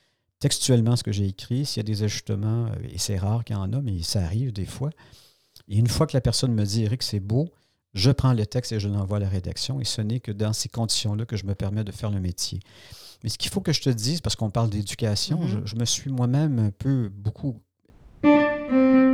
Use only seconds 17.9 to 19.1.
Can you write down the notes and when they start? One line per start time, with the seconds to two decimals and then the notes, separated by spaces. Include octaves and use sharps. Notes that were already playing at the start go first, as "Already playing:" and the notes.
18.24 D4
18.69 C4